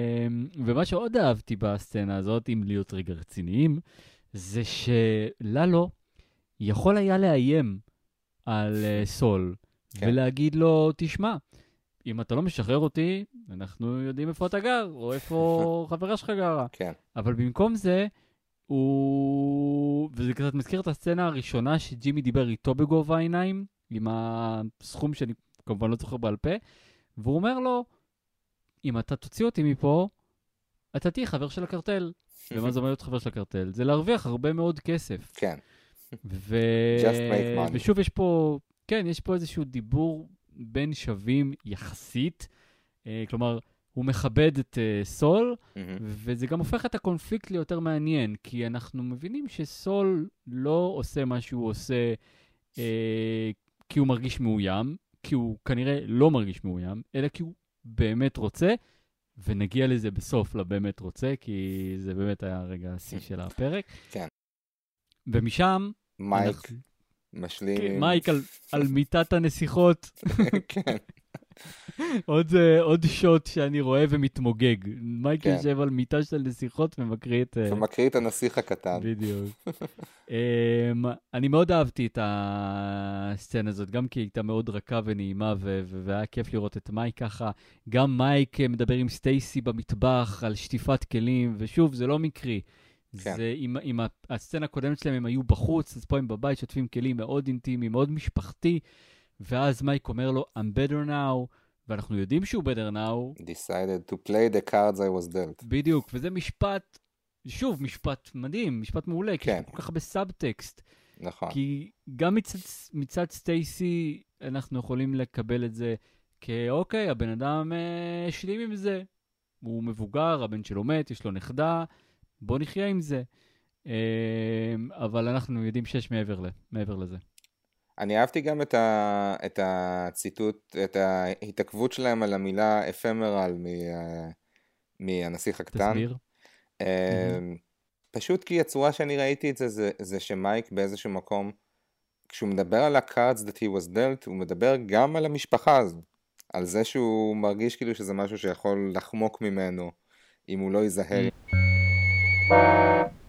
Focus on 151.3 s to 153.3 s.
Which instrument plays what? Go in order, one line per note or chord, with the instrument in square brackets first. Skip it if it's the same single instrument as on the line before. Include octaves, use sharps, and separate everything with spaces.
[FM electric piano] F#2 [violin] C#7
[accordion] E3 F#3 D#4 [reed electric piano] B4 D5 F5